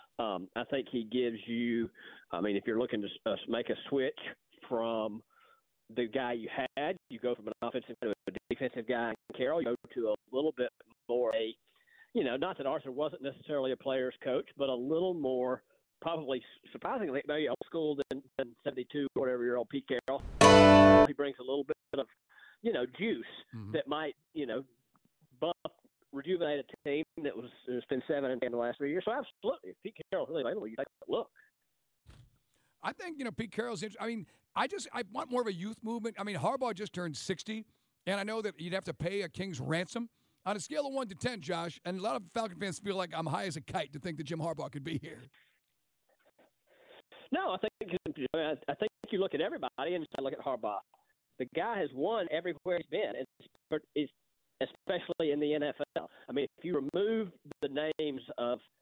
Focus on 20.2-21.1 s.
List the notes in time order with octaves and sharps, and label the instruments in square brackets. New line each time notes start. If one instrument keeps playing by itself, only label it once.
[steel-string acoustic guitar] G2 [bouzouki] A3 B4